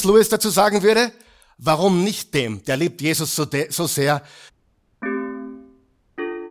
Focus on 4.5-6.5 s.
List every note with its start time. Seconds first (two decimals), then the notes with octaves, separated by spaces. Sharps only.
5.02 A3 C4 G4
6.18 D4 F4 A4